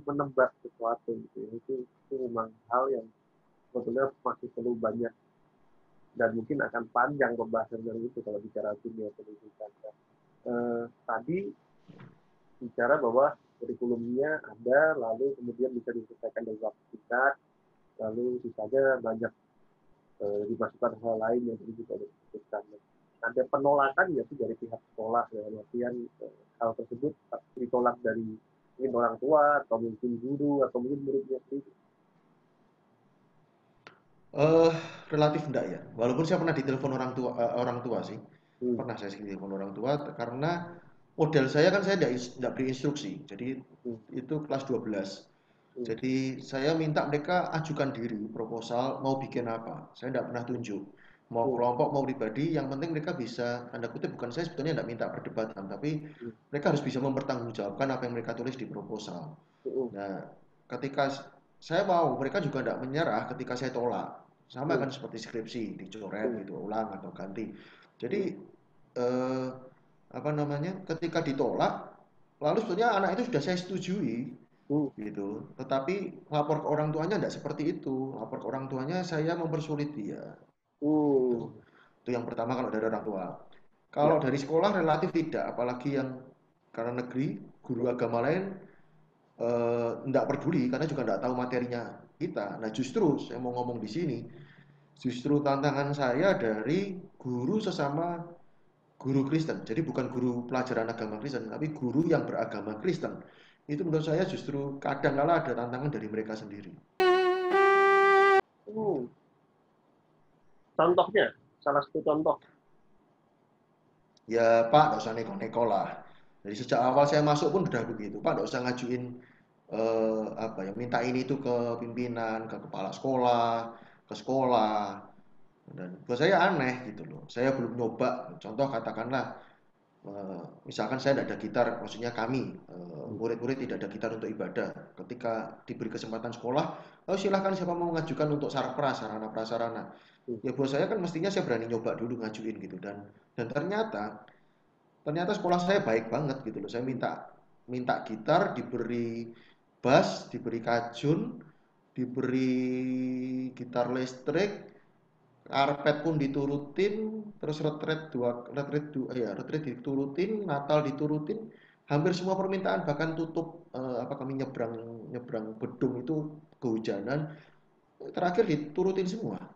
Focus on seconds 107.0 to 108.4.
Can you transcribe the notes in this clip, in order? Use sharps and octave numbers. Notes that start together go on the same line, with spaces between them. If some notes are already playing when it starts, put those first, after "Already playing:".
Already playing: F#4
G4